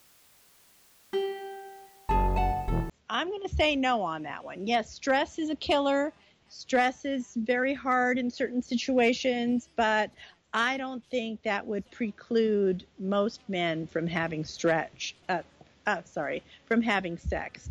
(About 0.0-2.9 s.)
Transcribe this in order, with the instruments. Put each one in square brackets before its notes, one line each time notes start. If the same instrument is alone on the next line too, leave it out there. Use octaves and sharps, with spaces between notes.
[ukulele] G4
[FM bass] F#1 [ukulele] G#4 A5
[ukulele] F#5 A5
[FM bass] E1 [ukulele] A4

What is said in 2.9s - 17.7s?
I'm going to say no on that one. Yes, stress is a killer. Stress is very hard in certain situations, but I don't think that would preclude most men from having stretch. Uh, uh, sorry, from having sex.